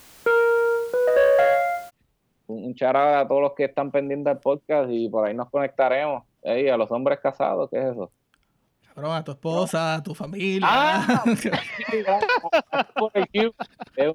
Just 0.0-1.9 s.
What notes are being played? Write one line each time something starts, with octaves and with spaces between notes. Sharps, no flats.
A#4
B4
D#5
C#5
F5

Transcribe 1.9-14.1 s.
un, out a todos los que están pendientes del podcast y por ahí nos conectaremos. Ey, a los hombres casados, ¿qué es eso? Cabrón, a tu esposa, a tu familia. Ah, por el